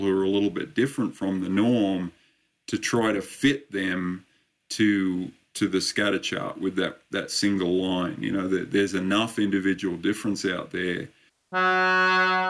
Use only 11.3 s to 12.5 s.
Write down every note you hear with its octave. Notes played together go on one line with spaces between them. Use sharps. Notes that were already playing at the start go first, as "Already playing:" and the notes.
F#3